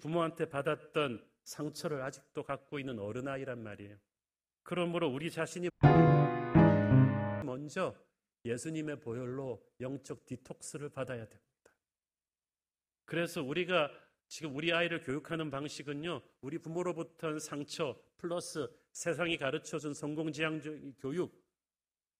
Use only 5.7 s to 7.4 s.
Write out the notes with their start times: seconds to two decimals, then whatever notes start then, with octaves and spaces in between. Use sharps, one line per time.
5.83 B2 D3 B3 F4 G#4
5.95 E3
6.07 D3
6.55 G#2 E3 G#3 D4
6.91 C3